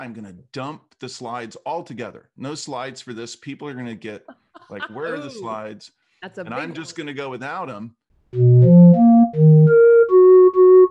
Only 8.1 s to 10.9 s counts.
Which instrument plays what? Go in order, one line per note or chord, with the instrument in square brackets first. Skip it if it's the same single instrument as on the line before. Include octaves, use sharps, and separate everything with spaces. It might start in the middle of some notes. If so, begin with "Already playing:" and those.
[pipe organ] B2
F3
A#3
D#3
A#4
F#4
F#4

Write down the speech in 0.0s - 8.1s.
I'm going to dump the slides all together. No slides for this. People are going to get like, where are the slides? That's a and I'm just going to go without them.